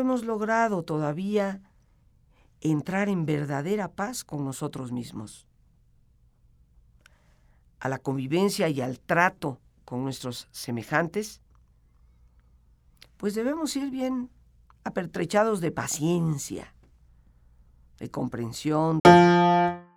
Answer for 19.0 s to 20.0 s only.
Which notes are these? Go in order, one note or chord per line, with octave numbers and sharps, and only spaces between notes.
F3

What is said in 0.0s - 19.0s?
hemos logrado todavía entrar en verdadera paz con nosotros mismos. A la convivencia y al trato con nuestros semejantes, pues debemos ir bien apertrechados de paciencia, de comprensión,